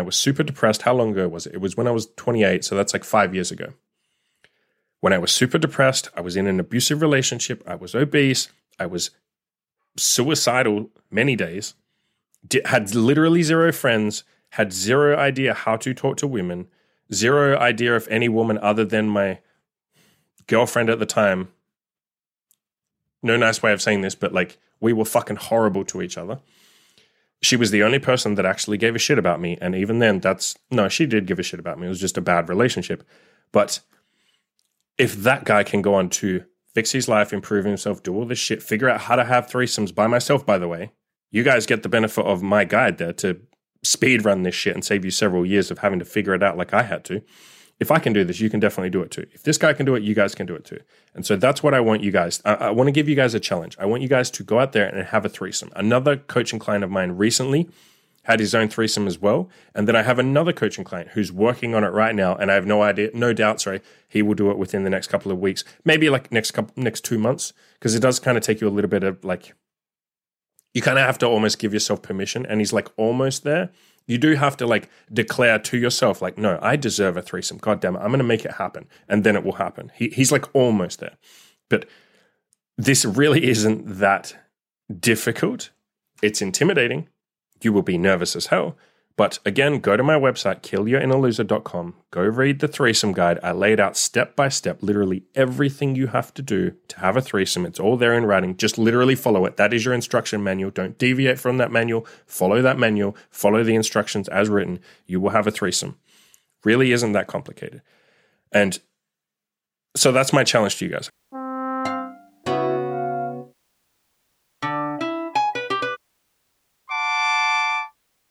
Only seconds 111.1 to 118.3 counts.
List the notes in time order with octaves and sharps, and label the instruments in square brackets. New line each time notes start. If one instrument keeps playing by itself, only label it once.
[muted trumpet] C4
[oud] F5
[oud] C#3 B3 F#4 [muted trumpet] E4
[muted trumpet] F5
[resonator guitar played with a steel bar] D3
E4
G#5
B4
G4
B4
[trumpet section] F#5 A5 C6 D6